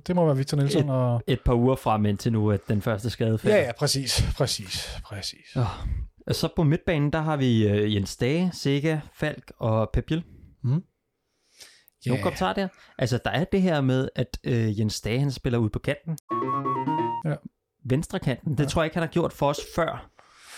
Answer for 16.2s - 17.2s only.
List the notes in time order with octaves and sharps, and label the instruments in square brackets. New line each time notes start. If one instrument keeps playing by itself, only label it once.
[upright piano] A#2 [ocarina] C#6
[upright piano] C3
[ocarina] C#6
[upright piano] C#3
[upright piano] C3 [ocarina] C#6
[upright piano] C3 [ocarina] A#5
[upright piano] D#3 [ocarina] A#5
[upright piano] A#2